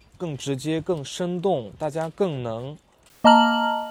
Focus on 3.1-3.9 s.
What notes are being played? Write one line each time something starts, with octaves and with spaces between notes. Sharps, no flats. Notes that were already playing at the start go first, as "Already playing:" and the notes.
A#3 D#5 A5 A#5 F6 F#7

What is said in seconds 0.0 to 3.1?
更直接、更生动，大家更能